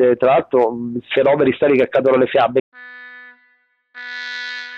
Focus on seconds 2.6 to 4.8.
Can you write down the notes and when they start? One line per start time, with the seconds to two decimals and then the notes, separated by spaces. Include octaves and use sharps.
2.75 B3
3.96 B3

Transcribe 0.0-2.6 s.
eh, tra l'altro, fenomeni strani che accadono alle fiamme